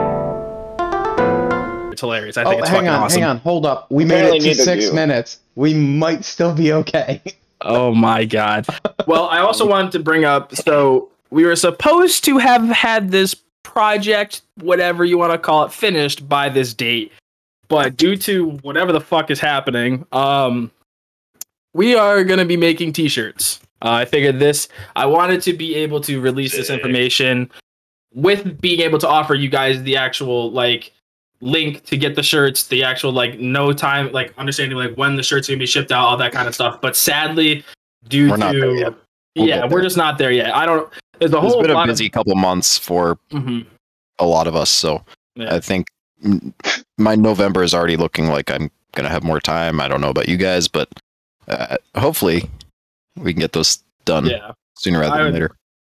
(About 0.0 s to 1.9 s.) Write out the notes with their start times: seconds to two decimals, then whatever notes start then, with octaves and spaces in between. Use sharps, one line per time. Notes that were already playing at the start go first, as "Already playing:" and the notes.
Already playing: F2 D3 G3 A3 B3 A4
0.79 F4
0.92 G4
1.05 A4
1.18 A2 F3 B3 B4
1.51 F4 F5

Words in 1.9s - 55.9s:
It's hilarious. I think Oh, it's hang fucking on, awesome. hang on, hold up. We made it to six do. minutes. We might still be okay. Oh my god. well, I also wanted to bring up so we were supposed to have had this project, whatever you want to call it, finished by this date. But due to whatever the fuck is happening, um we are going to be making t-shirts. Uh, I figured this I wanted to be able to release this information with being able to offer you guys the actual like link to get the shirts, the actual like no time, like understanding like when the shirts gonna be shipped out, all that kind of stuff. But sadly, due We're not to there yet. We'll yeah, we're just not there yet. I don't. There's a It's whole been a lot busy couple months for of. Mhm. a lot of us, so Yeah. I think my November is already looking like I'm gonna have more time. I don't know about you guys, but uh, hopefully we can get those done yeah, sooner rather than would- later.